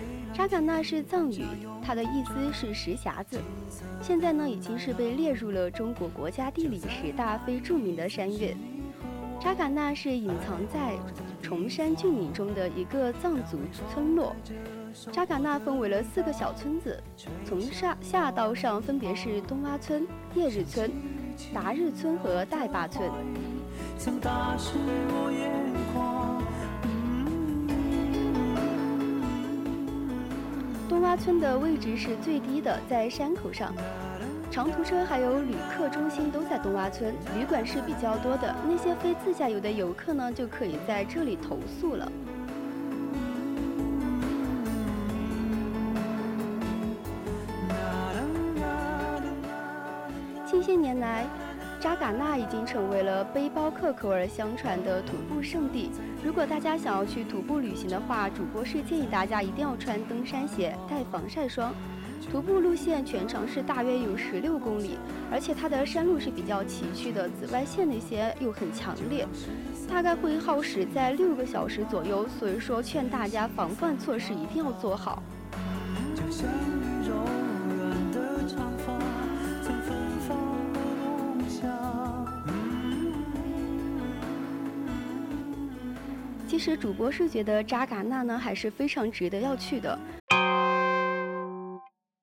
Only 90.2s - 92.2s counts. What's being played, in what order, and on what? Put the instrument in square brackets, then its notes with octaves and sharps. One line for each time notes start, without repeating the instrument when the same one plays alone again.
[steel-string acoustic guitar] F#3 [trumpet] C5 [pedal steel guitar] G5 C6 D#6